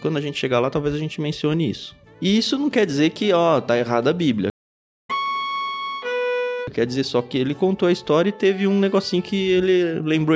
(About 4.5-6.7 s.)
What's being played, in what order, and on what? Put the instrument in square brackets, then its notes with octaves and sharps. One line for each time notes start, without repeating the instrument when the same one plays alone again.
[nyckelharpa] C#6
B4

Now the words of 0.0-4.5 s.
Quando a gente chegar lá, talvez a gente mencione isso. E isso não quer dizer que, ó, tá errada a Bíblia.